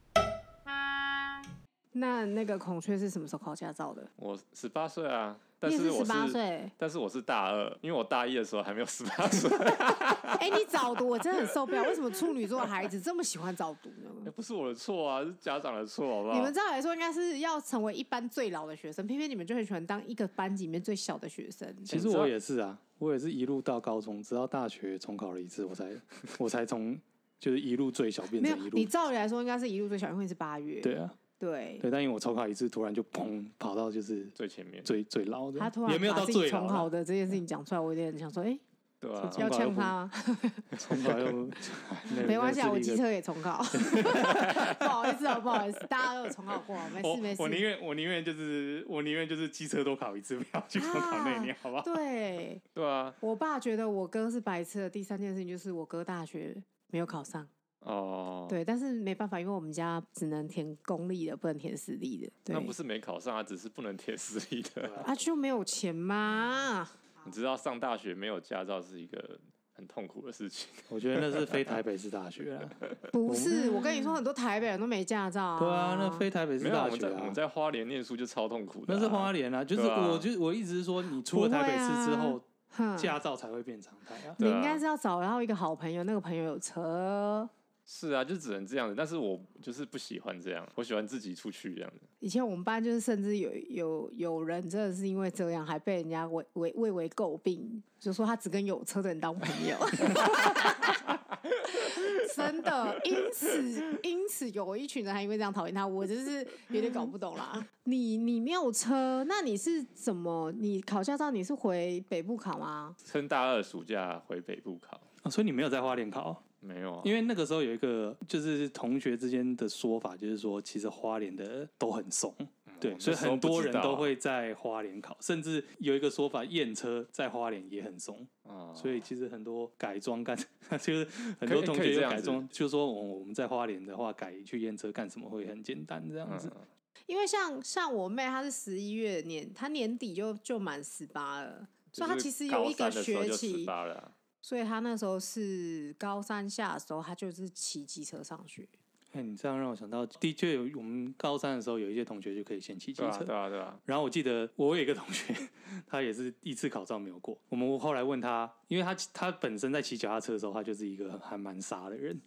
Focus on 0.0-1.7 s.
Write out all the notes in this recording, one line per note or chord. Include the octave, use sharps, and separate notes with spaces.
E5
C#4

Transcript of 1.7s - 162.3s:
那那个孔雀是什么时候考驾照的？我十八岁啊。但是我是十八岁，但是我是大二，因为我大一的时候还没有十八岁。哎，你早读，我真的很受不了。为什么处女座的孩子这么喜欢早读呢？也不是我的错啊，是家长的错，好不好？你们照理来说应该是要成为一班最老的学生，偏偏你们就很喜欢当一个班级里面最小的学生。其实我也是啊，我也是一路到高中，直到大学重考了一次，我才我才从就是一路最小变成一路。你照理来说应该是一路最小，因为是八月。对啊。对对，但因为我重考一次，突然就砰跑到就是最前面，最最老的。他突然沒有到最重考的这件事情讲出来，我有点想说，哎，对啊，要呛他吗？重考又没关系啊，我机车也重考。不好意思啊，不好意思，大家都有重考过，没事没事。我宁愿我宁愿就是我宁愿就是机车多考一次，不要去重考那年，好不好？对对啊，我爸觉得我哥是白痴的。第三件事情就是我哥大学没有考上。哦，对，但是没办法，因为我们家只能填公立的，不能填私立的。对，那不是没考上啊，只是不能填私立的。啊，就没有钱吗？你知道上大学没有驾照是一个很痛苦的事情。我觉得那是非台北市大学啊，不是，我跟你说，很多台北人都没驾照啊。对啊，那非台北市大学啊。我们在我们在花莲念书就超痛苦的。那是花莲啊，就是我就我一直是说，你出了台北市之后，驾照才会变常态啊。你应该是要找到一个好朋友，那个朋友有车。是啊，就只能这样子。但是我就是不喜欢这样，我喜欢自己出去这样子。以前我们班就是，甚至有有有人真的是因为这样，还被人家为为为为诟病，就说他只跟有车的人当朋友。真的，因此因此有一群人还因为这样讨厌他，我就是有点搞不懂啦。你你没有车，那你是怎么？你考驾照你是回北部考吗？趁大二暑假回北部考。哦，所以你没有在花莲考？没有啊，因为那个时候有一个就是同学之间的说法，就是说其实花莲的都很怂，嗯、对，所以很多人都会在花莲考，甚至有一个说法验车在花莲也很怂，啊、所以其实很多改装干，就是很多同学改装，就是说我我们在花莲的话改去验车干什么会很简单这样子，嗯、因为像像我妹她是十一月年，她年底就就满十八了，所以她其实有一个学期。所以他那时候是高三下的时候，他就是骑机车上学。哎，你这样让我想到，的确有我们高三的时候，有一些同学就可以先骑机车。对啊，对啊。然后我记得我有一个同学，他也是一次考照没有过。我们后来问他，因为他他本身在骑脚踏车的时候，他就是一个还蛮傻的人。